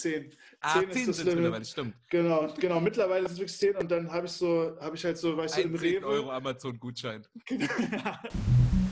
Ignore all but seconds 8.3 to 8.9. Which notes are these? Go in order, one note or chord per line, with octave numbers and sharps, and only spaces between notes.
G#2
B2
D#3
F#3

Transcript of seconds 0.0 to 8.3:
10. ah, 10, 10 sind mittlerweile, stimmt. Genau, genau, mittlerweile sind es wirklich 10 und dann habe ich so, habe ich halt so, weißt du, im Rewe. Euro Amazon-Gutschein.